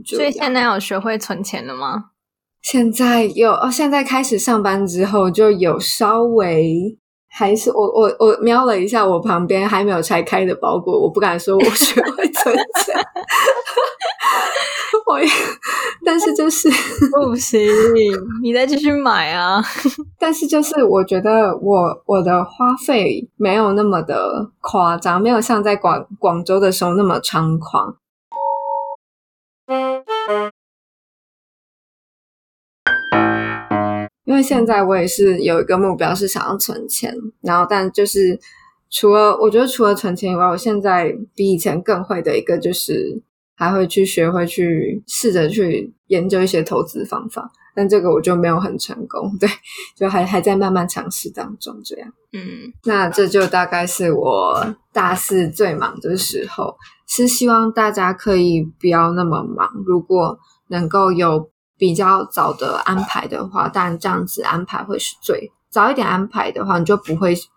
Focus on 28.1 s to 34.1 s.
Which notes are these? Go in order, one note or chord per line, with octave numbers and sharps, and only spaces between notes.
C#5 A5 A#5
C4
A4
G#3
G6
A1
G#2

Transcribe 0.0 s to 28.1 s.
所以现在有学会存钱了吗？现在有哦，现在开始上班之后就有稍微。还是我我我瞄了一下我旁边还没有拆开的包裹，我不敢说我学会存钱，我但是就是不行，你再继续买啊！但是就是我觉得我我的花费没有那么的夸张，没有像在广广州的时候那么猖狂。